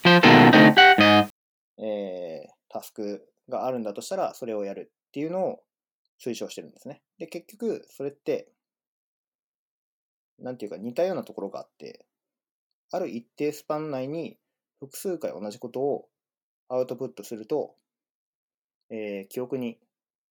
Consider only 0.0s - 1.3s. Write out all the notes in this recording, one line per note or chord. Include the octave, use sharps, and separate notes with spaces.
F3 C5
B2 D#3 G#3 A#3 F4 A4
D3 A3 C4 D#4
G4 F#5
G#2 D#5